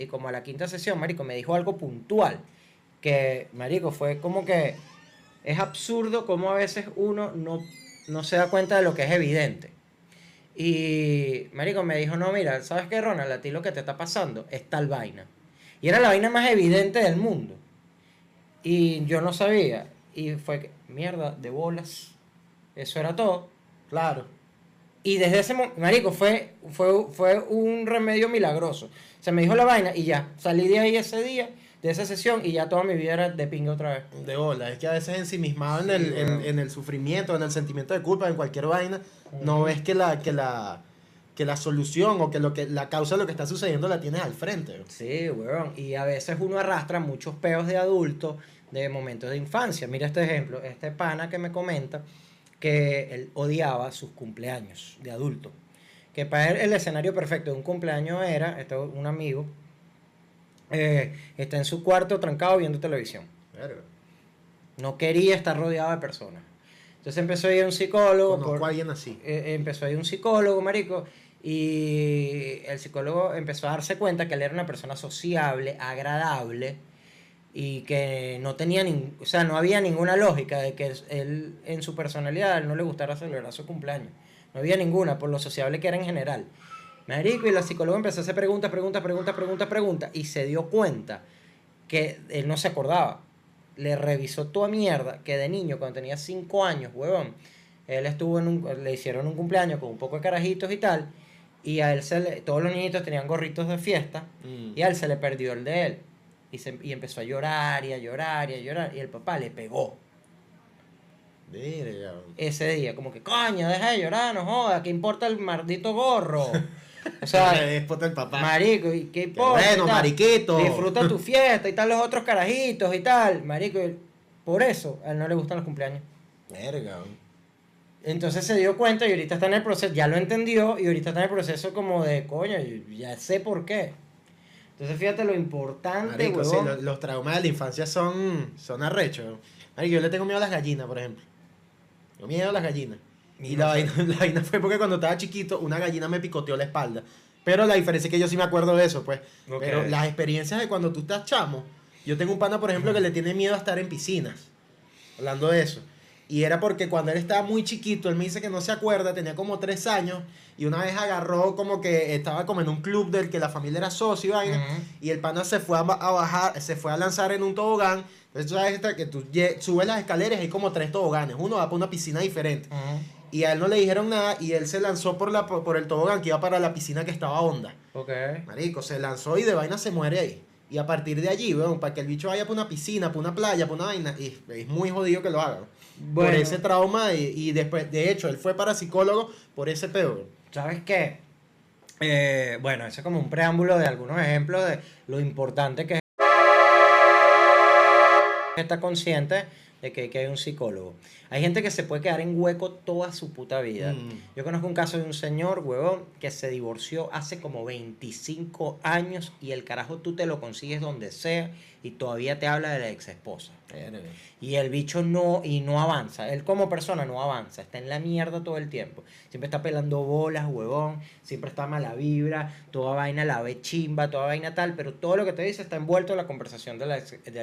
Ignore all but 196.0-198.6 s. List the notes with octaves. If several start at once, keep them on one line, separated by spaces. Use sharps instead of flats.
F4 G#4 C#5 D5 E5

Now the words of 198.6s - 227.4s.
estar consciente de que, que hay un psicólogo. Hay gente que se puede quedar en hueco toda su puta vida. Mm. Yo conozco un caso de un señor, huevón, que se divorció hace como 25 años y el carajo tú te lo consigues donde sea y todavía te habla de la ex esposa. Y el bicho no, y no avanza. Él como persona no avanza. Está en la mierda todo el tiempo. Siempre está pelando bolas, huevón. Siempre está mala vibra. Toda vaina la ve chimba, toda vaina tal. Pero todo lo que te dice está envuelto en la conversación de la ex, de